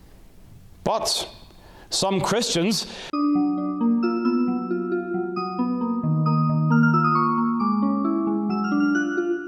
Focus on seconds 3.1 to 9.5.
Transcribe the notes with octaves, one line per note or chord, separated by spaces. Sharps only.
D4 D#6
F#3
D4
A#3
F4 E6
B3 E6
F#3
F4
F4
F#3
F#3 D#6
B3
A#3
D#3
A#3 D#6
D#3
A#3 F6
F6
F4 E6
D#6
A#3 C#6
A#3
G#3 D6
C#4
E4
G#3
F#3 E6
F6
D4
F6
F4 F#6
F4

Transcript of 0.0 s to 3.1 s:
But some Christians,